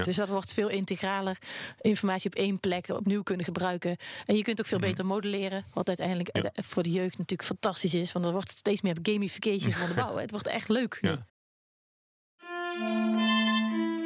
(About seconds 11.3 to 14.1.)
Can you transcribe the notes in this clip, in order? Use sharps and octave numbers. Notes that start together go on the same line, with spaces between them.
F4
A3
A5 C6
E4